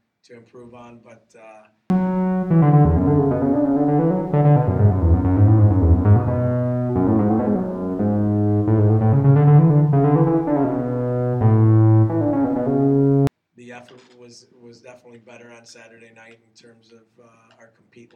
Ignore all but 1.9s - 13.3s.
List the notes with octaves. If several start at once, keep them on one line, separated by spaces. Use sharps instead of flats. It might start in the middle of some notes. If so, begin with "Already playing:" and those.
Already playing: F#3
E3
D3
D3
E2
F#2
D3
C#3
B2
C#3
D3
C#3
D3
D3
E3
F#3
D3
D3
B2
F#2
G#2
F#2
E2
F#2
F#2
G#2
A2
G#2
F#2
E2
F#2
G#2
B2
B2
F#2
A2
G#2
A2
B2
G#2
F#2
G#2
A2
G#2
A2
A2
C#3
C#3
D3
D3
E3
D3
C#3
D3
E3
E3
D3
C#3
B2
A2
E3
D3
C#3
B2
B2
C#3